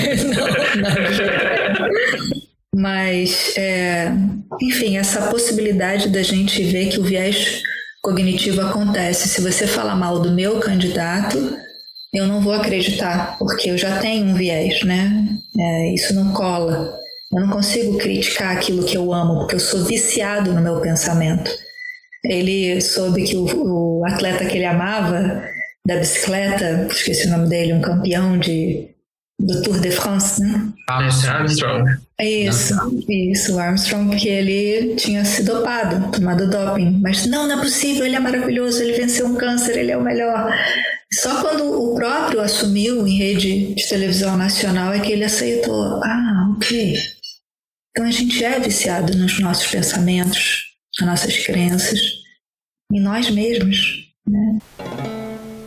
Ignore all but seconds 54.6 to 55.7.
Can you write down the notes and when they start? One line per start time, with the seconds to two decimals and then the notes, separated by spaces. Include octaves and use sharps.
54.79 F#2
54.85 F3
54.92 A#2
54.98 C#3
55.04 A3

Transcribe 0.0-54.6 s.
não, não. Mas, é, enfim, essa possibilidade da gente ver que o viés cognitivo acontece. Se você falar mal do meu candidato, eu não vou acreditar, porque eu já tenho um viés, né? É, isso não cola. Eu não consigo criticar aquilo que eu amo, porque eu sou viciado no meu pensamento. Ele soube que o, o atleta que ele amava da bicicleta, esqueci o nome dele, um campeão de, do Tour de France, né? Armstrong. Isso, isso, Armstrong, porque ele tinha se dopado, tomado doping. Mas não, não é possível, ele é maravilhoso, ele venceu um câncer, ele é o melhor. Só quando o próprio assumiu em rede de televisão nacional é que ele aceitou. Ah, ok. Então a gente é viciado nos nossos pensamentos, nas nossas crenças, em nós mesmos. Né?